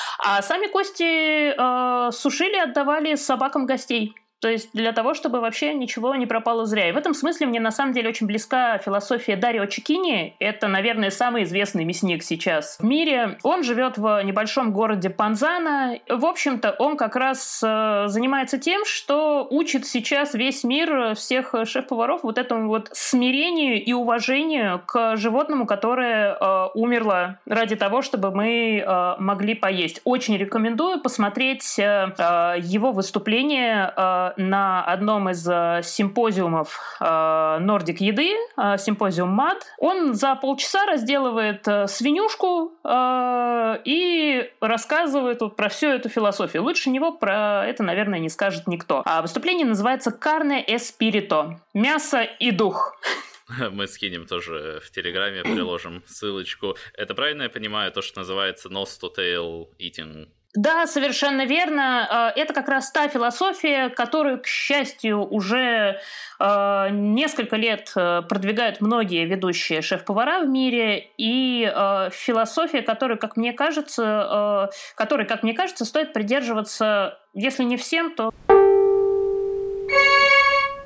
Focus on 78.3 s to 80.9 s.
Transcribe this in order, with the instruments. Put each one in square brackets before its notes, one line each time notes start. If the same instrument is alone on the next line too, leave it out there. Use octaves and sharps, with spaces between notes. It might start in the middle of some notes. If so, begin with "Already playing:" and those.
[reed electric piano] G4 A4
[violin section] C#5 C#7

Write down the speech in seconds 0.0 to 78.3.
а сами кости сушили, отдавали собакам гостей. То есть для того, чтобы вообще ничего не пропало зря. И в этом смысле мне на самом деле очень близка философия Дарио Чикини. Это, наверное, самый известный мясник сейчас в мире. Он живет в небольшом городе Панзана. В общем-то, он как раз э, занимается тем, что учит сейчас весь мир, всех шеф-поваров вот этому вот смирению и уважению к животному, которое э, умерло ради того, чтобы мы э, могли поесть. Очень рекомендую посмотреть э, э его выступление э, на одном из э, симпозиумов Нордик э, еды, э, симпозиум МАД. Он за полчаса разделывает свинюшку и рассказывает про всю эту философию. Лучше него про это, наверное, не скажет никто. А выступление называется «Карне эспирито»– «Мясо и дух». Мы скинем тоже в Телеграме, приложим ссылочку. Это правильно я понимаю, то, что называется nose to tail eating? Да, совершенно верно. Э, это как раз та философия, которую, к счастью, уже э, несколько лет э, продвигают многие ведущие шеф-повара в мире, и философия, которой, как мне кажется, которой, как мне кажется, стоит придерживаться, если не всем, то